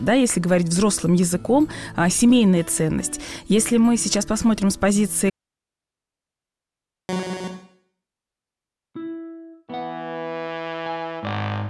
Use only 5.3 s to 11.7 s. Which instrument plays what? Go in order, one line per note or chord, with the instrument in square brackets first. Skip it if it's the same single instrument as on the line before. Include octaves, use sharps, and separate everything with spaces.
[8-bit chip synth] F#3
[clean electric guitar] E4
[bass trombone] E3 [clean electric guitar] B3 F#5
[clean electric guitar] G#5
[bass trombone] G#1 [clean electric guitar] G#2 D5 F#5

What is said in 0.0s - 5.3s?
Да, если говорить взрослым языком, а, семейная ценность. Если мы сейчас посмотрим с позиции